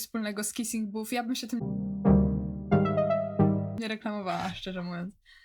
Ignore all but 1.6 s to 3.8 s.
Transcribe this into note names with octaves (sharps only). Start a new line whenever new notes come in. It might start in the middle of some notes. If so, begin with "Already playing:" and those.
Already playing: D2 C3 D#3 G3 A#3
D2 C3 D#3 G3 A#3
G#2 D#3 G3 F5
E5
D#5
E5
G#2 D#3 G3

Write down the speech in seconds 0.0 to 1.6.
wspólnego z Kissing Booth. Ja bym się tym